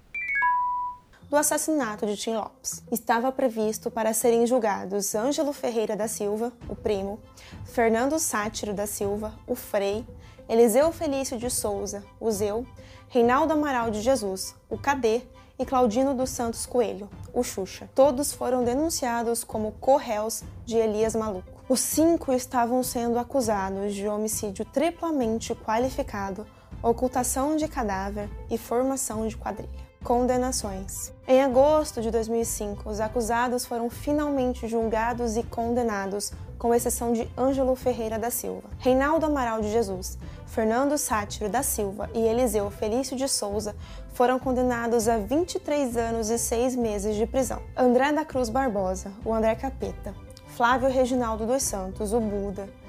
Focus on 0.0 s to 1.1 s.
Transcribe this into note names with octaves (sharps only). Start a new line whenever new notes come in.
D7
B6
C#7
G#6
B5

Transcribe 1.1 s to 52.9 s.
do assassinato de Tim Lopes. Estava previsto para serem julgados Ângelo Ferreira da Silva, o primo, Fernando Sátiro da Silva, o Frei, Eliseu Felício de Souza, o Zeu, Reinaldo Amaral de Jesus, o Cadê e Claudino dos Santos Coelho, o Xuxa. Todos foram denunciados como corréus de Elias Maluco. Os cinco estavam sendo acusados de homicídio triplamente qualificado, ocultação de cadáver e formação de quadrilha. Condenações. Em agosto de 2005, os acusados foram finalmente julgados e condenados, com exceção de Ângelo Ferreira da Silva, Reinaldo Amaral de Jesus, Fernando Sátiro da Silva e Eliseu Felício de Souza foram condenados a 23 anos e 6 meses de prisão. André da Cruz Barbosa, o André Capeta, Flávio Reginaldo dos Santos, o Buda,